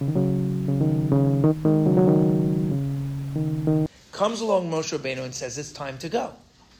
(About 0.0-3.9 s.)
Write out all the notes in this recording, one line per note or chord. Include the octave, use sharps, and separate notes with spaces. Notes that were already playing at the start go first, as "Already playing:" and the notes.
C#3
D#3
C#3 F#3
C#3
D#3
C#3
D#3
D#3 G#3
C#3 F#3
F#3
D#3
C#3
D#3
D#3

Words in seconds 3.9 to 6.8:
Comes along Moshe Rabbeinu and says it's time to go.